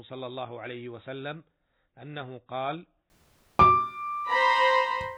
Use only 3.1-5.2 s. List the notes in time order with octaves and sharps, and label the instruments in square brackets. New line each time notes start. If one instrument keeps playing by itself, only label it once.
[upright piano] D6
[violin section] C5 A#5 B5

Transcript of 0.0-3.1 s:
صلى الله عليه وسلم أنه قال